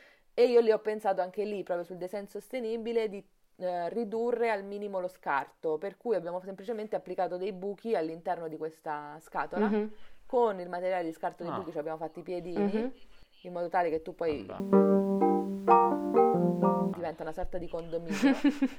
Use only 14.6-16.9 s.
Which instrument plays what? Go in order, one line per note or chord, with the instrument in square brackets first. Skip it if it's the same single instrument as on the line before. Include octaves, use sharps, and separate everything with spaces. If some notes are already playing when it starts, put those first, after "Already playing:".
Already playing: [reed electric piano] G3 A#3
[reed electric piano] G3 [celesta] D4 A#4 D5 G5 D6
[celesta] D4 F4 A#4 G5
[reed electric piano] F4 [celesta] A#4 G5 A#5 D6
[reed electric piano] D4
[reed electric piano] A#3 [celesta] G4 A#4 G5
[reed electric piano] F3
G3
[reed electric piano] G3 [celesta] C5 F5 A#5 D6